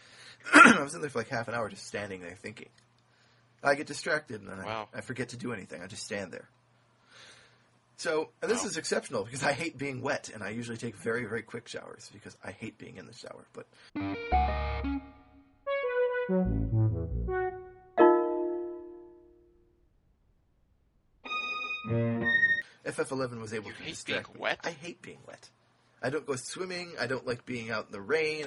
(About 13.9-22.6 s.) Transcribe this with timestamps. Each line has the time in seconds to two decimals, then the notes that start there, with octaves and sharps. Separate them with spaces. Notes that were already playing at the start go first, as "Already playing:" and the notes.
13.96 G3 D4
14.14 A#4
14.32 C#2 A#4 F#5 G#5
14.48 D#5
14.84 C#4
15.66 C#5
15.83 B4
16.09 B4
16.29 F#3
16.45 A1
16.71 A2
16.90 E2
17.10 A#1
17.27 F#4
17.98 D#4 F4 A#4 D#5 F5
21.27 D#6
21.87 A#2
22.24 A#6